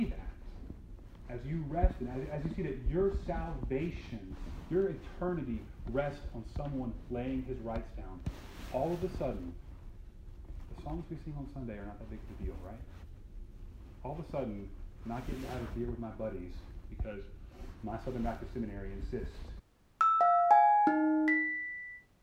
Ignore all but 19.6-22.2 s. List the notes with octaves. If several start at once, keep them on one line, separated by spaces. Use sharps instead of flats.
E6
F5
G#5
D#4
B6